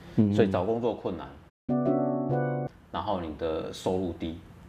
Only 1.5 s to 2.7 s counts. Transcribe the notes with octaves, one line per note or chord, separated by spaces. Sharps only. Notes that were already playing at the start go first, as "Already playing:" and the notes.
C#3 B3 F#4 D5 E5 F#5
C#4 D4 F4 F#4 C#5 E5
C#3 F4 B4 C5 D5 F#5